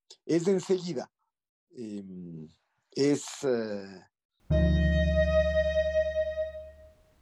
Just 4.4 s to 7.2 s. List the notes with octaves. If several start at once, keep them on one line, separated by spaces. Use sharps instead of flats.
D2 D#3 F3 D#5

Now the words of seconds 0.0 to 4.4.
es enseguida. Eh, es uh,